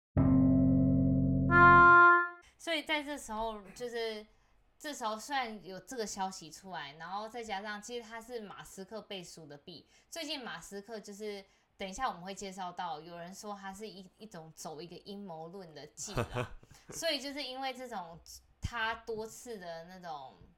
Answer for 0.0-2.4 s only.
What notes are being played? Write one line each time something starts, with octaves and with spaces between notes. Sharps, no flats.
F#1 A2 C4
F4